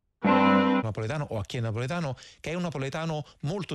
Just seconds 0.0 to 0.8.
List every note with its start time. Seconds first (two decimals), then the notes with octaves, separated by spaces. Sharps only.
0.25 G2 C4 D4 B4 C5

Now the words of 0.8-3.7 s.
napoletano o a chi è napoletano, che è un napoletano molto